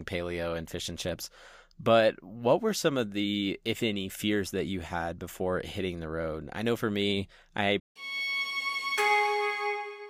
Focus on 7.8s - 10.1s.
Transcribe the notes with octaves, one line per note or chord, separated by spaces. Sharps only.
C#6
G#4